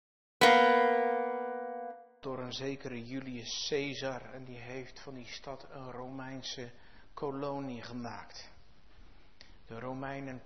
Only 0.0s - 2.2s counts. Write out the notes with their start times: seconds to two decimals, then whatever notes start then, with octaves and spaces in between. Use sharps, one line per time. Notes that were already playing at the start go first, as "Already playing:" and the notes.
0.41 A#3 B3